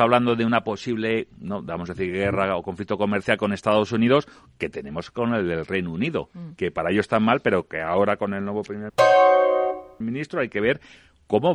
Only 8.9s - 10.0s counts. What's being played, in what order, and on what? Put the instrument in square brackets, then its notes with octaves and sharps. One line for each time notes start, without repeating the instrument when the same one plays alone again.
[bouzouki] D#4 F#4 C5 C#5